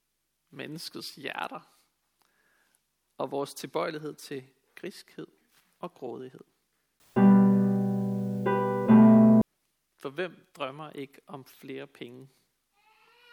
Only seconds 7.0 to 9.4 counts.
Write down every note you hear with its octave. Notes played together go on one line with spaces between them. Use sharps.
B2 G3 B3 G4 B4
G4 B4
B2 A3 G4 B4